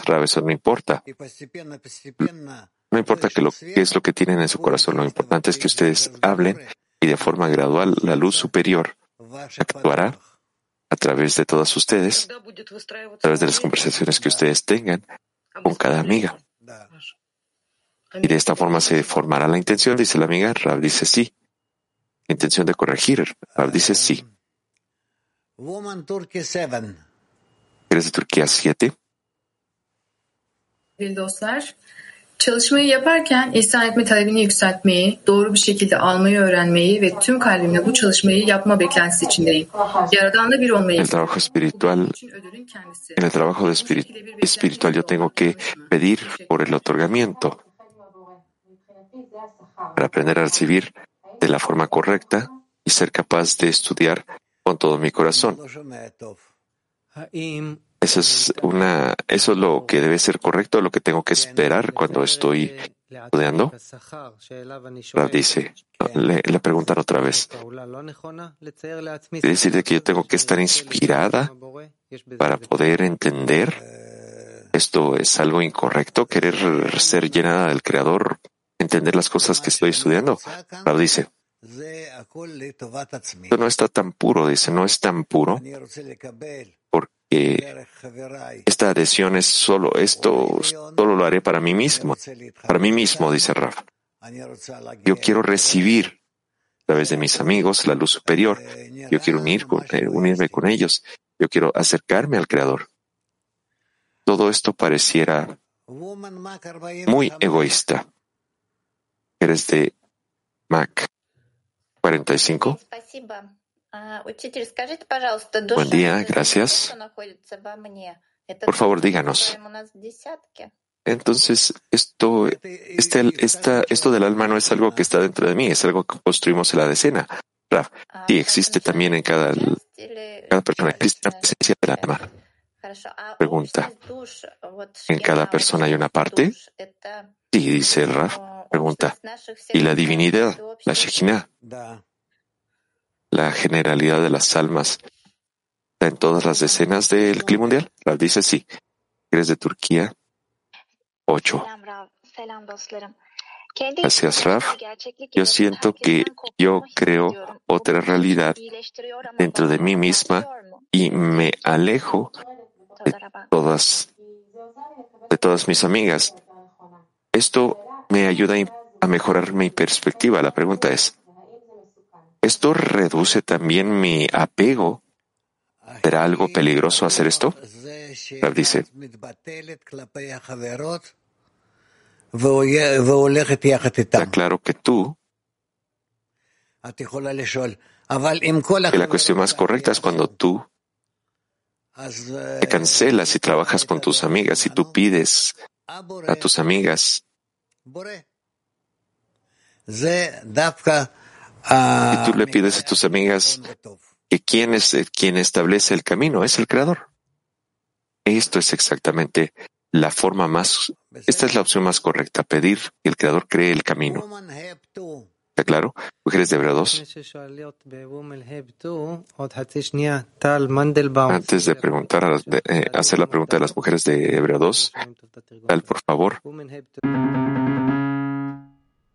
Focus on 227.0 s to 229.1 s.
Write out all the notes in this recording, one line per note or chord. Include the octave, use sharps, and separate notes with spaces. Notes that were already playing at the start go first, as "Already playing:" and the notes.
C#3
C3
C#3
C3
C#3
C3
C#3
C3
C#3